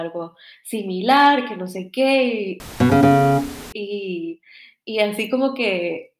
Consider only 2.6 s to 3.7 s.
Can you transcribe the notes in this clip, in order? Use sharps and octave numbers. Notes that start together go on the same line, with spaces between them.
B2
C#3
C#3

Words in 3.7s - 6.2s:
y, así como que